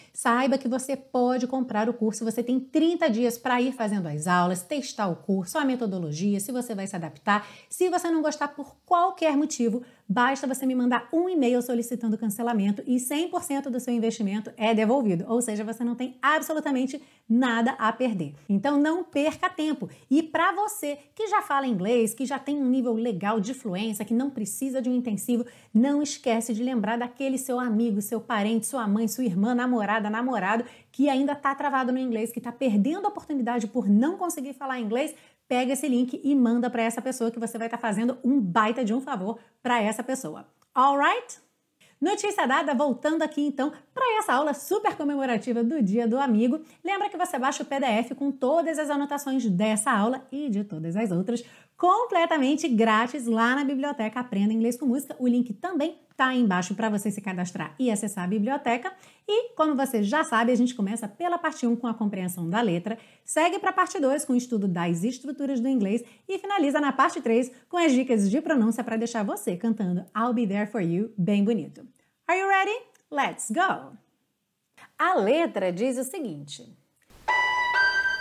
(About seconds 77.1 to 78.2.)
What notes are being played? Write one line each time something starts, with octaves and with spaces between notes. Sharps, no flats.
B5
G6